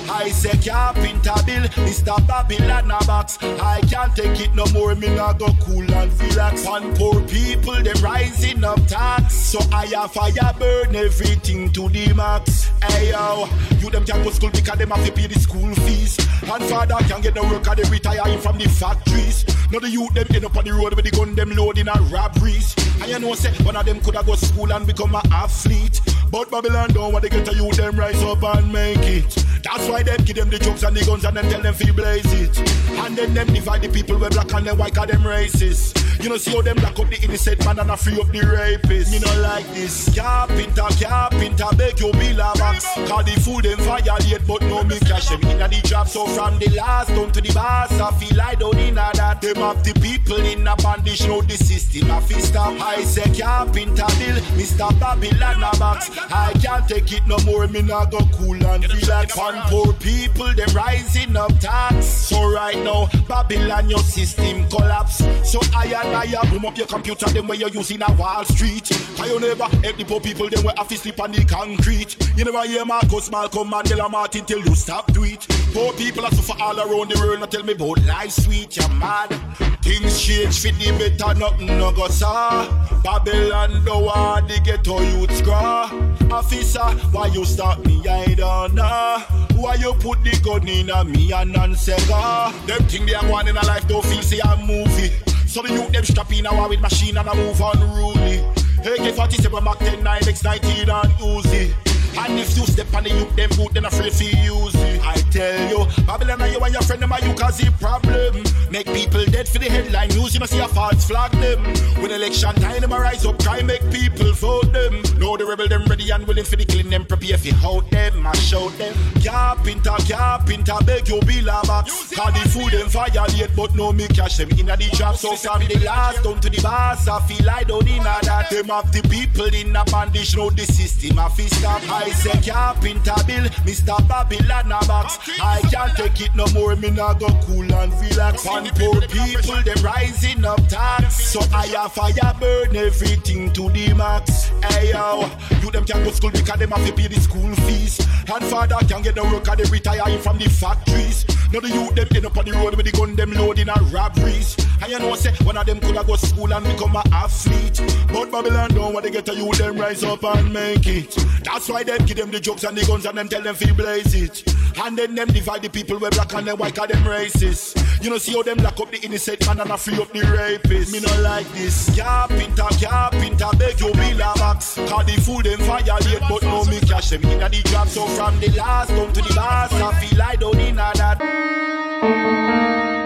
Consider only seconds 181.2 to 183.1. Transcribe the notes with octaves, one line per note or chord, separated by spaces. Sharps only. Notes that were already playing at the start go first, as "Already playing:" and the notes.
Already playing: D4 D#4
A3 D#4
A3
A#3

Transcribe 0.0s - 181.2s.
I say carpenter bill, Mr. Babylon a box. I can't take it no more, me not go cool and relax. And poor people, them rising up tax. So I have fire burn everything to the max. Hey yo, you them can go school because them have to pay the school fees. And father can't get the work and they retire from the factories. Now the youth them end up on the road with the gun them loading and robberies. And you know say one of them could have go school and become an athlete. But Babylon don't want to get a youth them rise up and make it. That's why them give them the drugs and the guns and then tell them fi blaze it. And then them divide the people with black and them white cause them racist. You know, see how them lock up the innocent man and a free up the rapist. Me not like this. Carpenter, carpenter, beg you bill a box. The food them violate, but no me cash them in the job. So from the last down to the boss, I feel down in a that. Them have the people in a bondage, know the system. I feel stop. I say carpenter bill, Mr. Babylon a box. I can't take it no more. Me not go cool and feel like one poor people. Them rising up tax. So right now, Babylon your system collapse. So I and I boom up your computer. Them where you're using a Wall Street. I you never help the poor people. Them where have to sleep on the concrete. You never hear Marcus Malcolm Mandela Martin till you stop do it. Poor people are suffer all around the world. Not tell me about life sweet. You're mad. Things change for the better. Nothing no go saw. Babylon don't want the ghetto youth scraw. Officer, why you stop me? I don't know. Why you put the gun in a me and non-sega? Them thing they are going in a life don't feel see a movie. So the youth them strap in a war with machine and a move unruly. AK-47 Mac 10, 9, X19 and Uzi. And if you step on the youth, them boot, then afraid for use. I tell you, Babylon and you and your friend, them are you cause the problem. Make people dead for the headline news, you know see a false flag them. When election time, them rise up, try make people vote them. Know the rebel, them ready and willing for the killing them, prepare for hold them, I show them. Carpenter, carpenter, beg you bill a box. Call the food them violate, but no me cash them in the trap. So from the last down to the boss, I feel like don't a that. Them have the people in a bandage, know the system, I feel stop. I say carpenter bill, Mr. Babylon a box. I can't take it no more, me nah go cool and relax. One poor people, them rising up tax. So I have fire burn everything to the max. Hey yo, you them can go school because them have to pay the school fees. And father can't get the work and they retire from the factories. Now the youth them end up on the road with the gun them loading and robberies. And you know say one of them coulda go school and become a athlete. But Babylon don't want to get a youth them rise up and make it. That's why them give them the jokes and the guns and them tell them feel blaze it. And then them divide the people where black and them white cause them racist. You know see how them lock up the innocent man and a free up the rapist. Me not like this. Carpenter, carpenter, beg you bill a box. Cause the food them violate but no me cash them in the job. So from the last down to the boss, I feel down in a that.